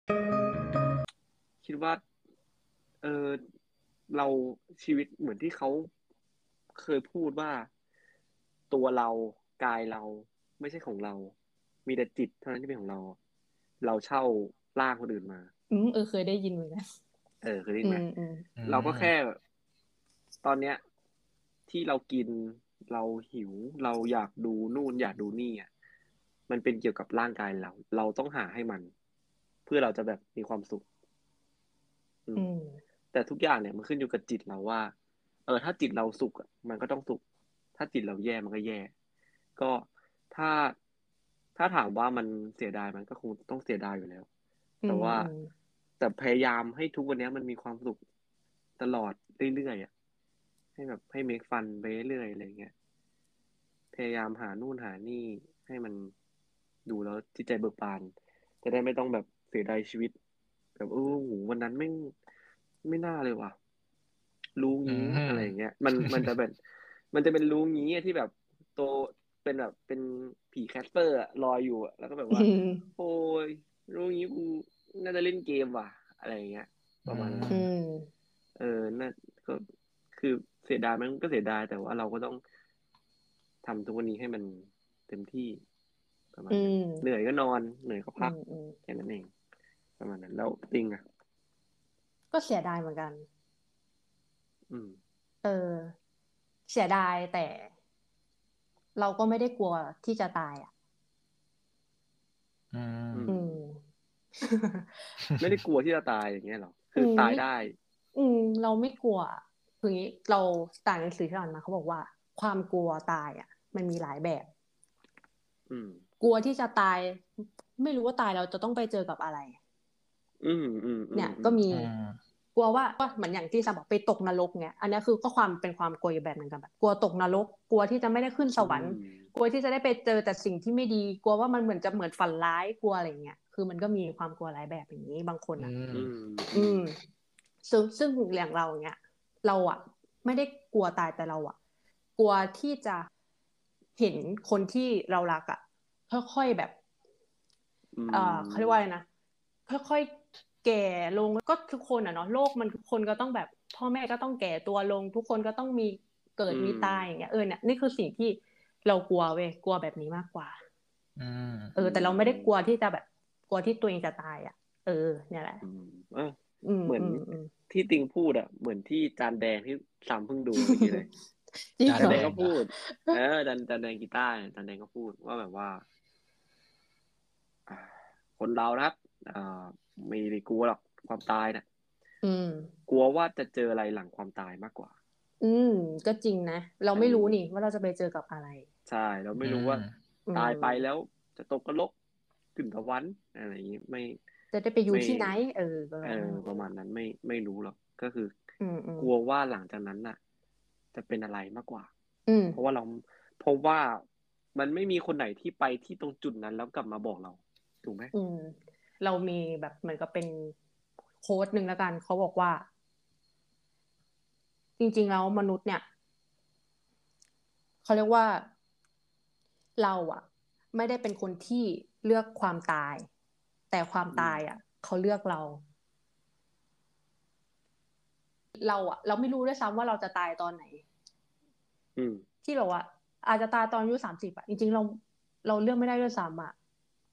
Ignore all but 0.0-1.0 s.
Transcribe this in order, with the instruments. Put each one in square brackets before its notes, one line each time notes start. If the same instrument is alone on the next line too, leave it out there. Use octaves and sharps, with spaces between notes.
[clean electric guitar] G#3 D#5
C3 D#5
D#2
C#3 D#5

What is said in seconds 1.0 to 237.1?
คิดว่าเออเราชีวิตเหมือนที่เขาเคยพูดว่าตัวเรากายเราไม่ใช่ของเรามีแต่จิตเท่านั้นที่เป็นของเราเราเช่าร่างคนอื่นมาอืมเออเคยได้ยินเหมือนกันเออเคยได้ยินอืไหมมอืมเราก็แค่ตอนเนี้ยที่เรากินเราหิวเราอยากดูนู่นอยากดูนี่อะมันเป็นเกี่ยวกับร่างกายเรา เราต้องหาให้มันเพื่อเราจะแบบมีความสุขอืมอืมแต่ทุกอย่างเนี่ยมันขึ้นอยู่กับจิตเราว่าเออ ถ้าจิตเราสุขอะมันก็ต้องสุขถ้าจิตเราแย่มันก็แย่ก็ถ้าถ้าถามว่ามันเสียดายมันก็คงต้องเสียดายอยู่แล้วแต่ว่าอืมแต่พยายามให้ทุกวันเนี้ยมันมีความสุขตลอดเรื่อยๆอะให้แบบให้เมคฟันไปเรื่อยๆอะไรเงี้ยพยายามหานู่นหานี่ให้มันดูแล้วจิตใจเบิกบานจะได้ไม่ต้องแบบเสียดายชีวิตแบบเออโหวันนั้นไม่งไม่น่าเลยว่ะรู้งี้อืมอะไรอย่างเงี้ย มันมันจะแบบมันจะเป็นรู้งี้อะที่แบบโตเป็นแบบเป็นผีแคสเปอร์อะลอยอยู่อะแล้วก็แบบว่าอืมโอ้ยรู้งี้กูน่าจะเล่นเกมว่ะอะไรอย่างเงี้ยประมาณนั้นอืมเออน่าก็คือเสียดายมันก็เสียดายแต่ว่าเราก็ต้องทำทุกวันนี้ให้มันเต็มที่ประมาณอืนั้นมเหนื่อยก็นอนเหนื่อยก็พักอืมอืมแค่นั้นเองประมาณนั้น แล้วติงอะก็เสียดายเหมือนกันอืมเออเสียดายแต่เราก็ไม่ได้กลัวที่จะตายอะอืมอืมไม่ได้กลัวที่จะตายอย่างเงี้ยหรอคือมตายได้อืม เราไม่กลัวคืออย่างนี้เราต่างหนังสือที่อ่านมาเขาบอกว่าความกลัวตายอะ มันมีหลายแบบอืมกลัวที่จะตายไม่รู้ว่าตายเราจะต้องไปเจอกับอะไรอืมอืมอืมเนี่ย ก็มีอืมกลัวว่าว่าเหมือนอย่างที่ซาบอกไปตกนรกเนี่ยอันนี้คือก็ความเป็นความกลัวอีกแบบหนึ่งกันแบบ กลัวตกนรก กลัวที่จะไม่ได้ขึ้นสวรรค์อืมกลัวที่จะได้ไปเจอแต่สิ่งที่ไม่ดี กลัวว่ามันเหมือนจะเหมือนฝันร้ายกลัวอะไรเงี้ยคือมันก็มีความกลัวหลายแบบอย่างนี้บางคนอะ อืมอืมซึ่งซึ่งอย่างเราเนี้ยเราอะไม่ได้กลัวตายแต่เราอะกลัวที่จะเห็นคนที่เรารักอะค่อยๆแบบมเอ่อเขาเรียกว่าอะไรนะค่อยๆแก่ลงก็ทุกคนอะเนาะโลกมันทุกคนก็ต้องแบบพ่อแม่ก็ต้องแก่ตัวลง ทุกคนก็ต้องมีเกิดมีตายอย่างเงี้ยเออเนี่ยนี่คือสิ่งที่เรากลัวเว้ยกลัวแบบนี้มากกว่าอืมเออ แต่เราไม่ได้กลัวที่จะแบบกลัวที่ตัวเองจะตายอะเออ เนี่ยแหละอืมเอออืมเหมือนอืมอืมที่ติงพูดอะ เหมือนที่จานแดงที่ซ้ำเพิ่งดูเมื่อกี้เลยจริงจานเหรจานอแดงก็พูดเออจานจานแดงกีตาร์เนี่ยจานแดงก็พูดว่าแบบว่าอ่าคนเรานะครับอ่าไม่ได้กลัวหรอกความตายน่ะอืมกลัวว่าจะเจออะไรหลังความตายมากกว่าอืมก็จริงนะ เราไม่รู้นี่ว่าเราจะไปเจอกับอะไรใช่ เราไม่รู้ว่าอืมตายไปแล้วจะตกกระลกขึ้นสวรรค์อะไรอย่างนี้ไม่จะได้ไปอยู่ไม่ที่ไหนเออประมาเอณอนั้นประมาณนั้นไม่ไม่รู้หรอกก็คืออืมอืมกลัวว่าหลังจากนั้นน่ะจะเป็นอะไรมากกว่าอืมเพราะว่าเราเพราะว่ามันไม่มีคนไหนที่ไปที่ตรงจุดนั้นแล้วกลับมาบอกเราถูกไหมอืมเรามีแบบเหมือนกับเป็นโค้ดหนึ่งแล้วกัน เขาบอกว่าจริง ๆ แล้วมนุษย์เนี่ยเขาเรียกว่าเราอะไม่ได้เป็นคนที่เลือกความตายแต่ความตายอะเขาเลือกเราเราอะเราไม่รู้ด้วยซ้ำว่าเราจะตายตอนไหนอืมที่แบบว่าอาจจะตายตอนอายุสามสิบอะจริง ๆ เราเราเลือกไม่ได้ด้วยซ้ำอะ